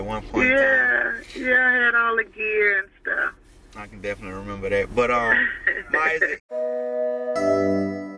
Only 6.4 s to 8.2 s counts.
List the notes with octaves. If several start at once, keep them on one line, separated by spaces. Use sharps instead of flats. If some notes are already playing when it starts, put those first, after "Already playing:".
B3 D#5
G2 E5